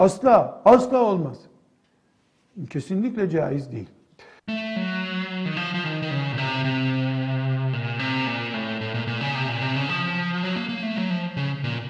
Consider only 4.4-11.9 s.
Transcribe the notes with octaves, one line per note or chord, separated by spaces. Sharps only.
A3
F#3
D#3
F3
F3
D#3
D#3
C#3
A#2
C3
C3
A#2
C3
A#2
A2
A2
A#2
A#2
C#3
C3
A#2
C3
C#3
F3
F#3
A#3
A#3
A3
F#3
F3
C#3
A#2